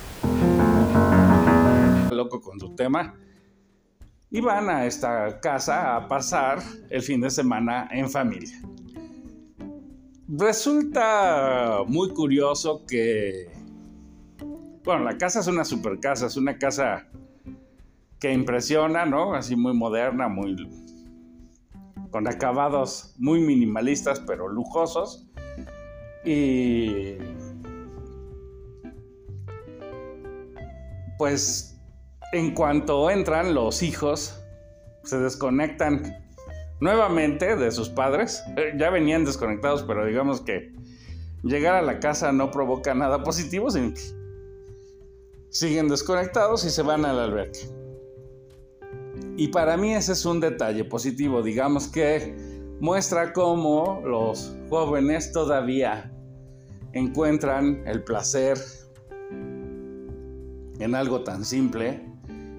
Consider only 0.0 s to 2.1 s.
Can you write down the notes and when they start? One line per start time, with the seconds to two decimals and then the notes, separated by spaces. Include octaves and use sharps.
0.23 E1
0.41 F3
0.59 D2
0.76 F#1
0.95 F#1
1.12 F#2
1.29 E2
1.47 E2
1.65 B2
1.83 F#2